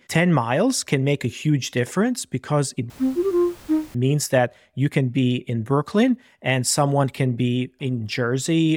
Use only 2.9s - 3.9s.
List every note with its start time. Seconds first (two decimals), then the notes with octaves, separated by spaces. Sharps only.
2.99 C4
3.16 F4
3.23 G4
3.32 F4
3.69 D#4